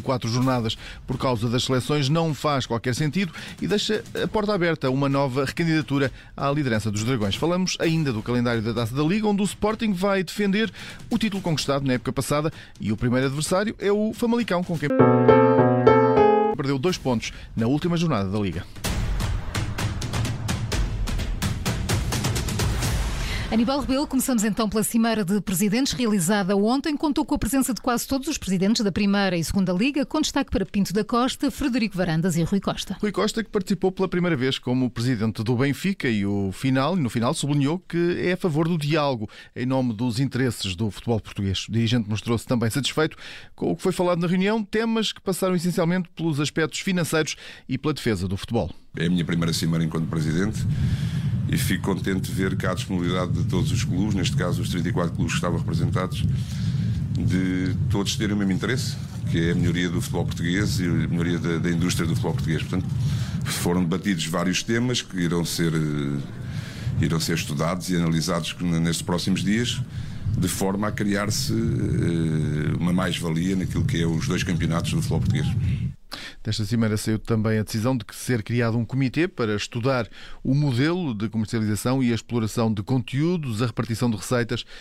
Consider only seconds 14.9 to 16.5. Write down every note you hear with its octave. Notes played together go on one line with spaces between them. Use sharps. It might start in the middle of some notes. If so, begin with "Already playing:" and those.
Already playing: C4
B2 A4
C4 A4
B2
C4 A4
A3 G#4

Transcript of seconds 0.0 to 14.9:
quatro jornadas por causa das seleções não faz qualquer sentido e deixa a porta aberta a uma nova recandidatura à liderança dos Dragões. Falamos ainda do calendário da Taça da Liga, onde o Sporting vai defender o título conquistado na época passada e o primeiro adversário é o Famalicão, com quem